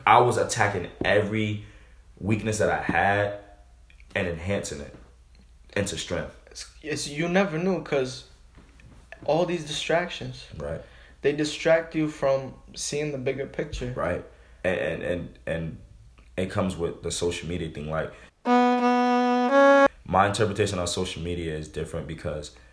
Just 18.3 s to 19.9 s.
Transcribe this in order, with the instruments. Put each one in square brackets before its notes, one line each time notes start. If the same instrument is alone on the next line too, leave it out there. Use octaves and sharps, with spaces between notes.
[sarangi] B3
B3
C#4